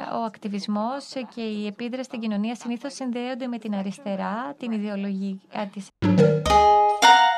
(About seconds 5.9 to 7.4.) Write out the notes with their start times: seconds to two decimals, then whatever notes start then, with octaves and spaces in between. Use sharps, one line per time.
6.02 G#2 F#3 D4
6.18 D#3 G3 A#4
6.46 C#2 G#4 D#5
7.02 F5 F#5 A#5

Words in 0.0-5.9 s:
Ο ακτιβισμός και η επίδραση στην κοινωνία συνήθως συνδέονται με την αριστερά, την ιδεολογία της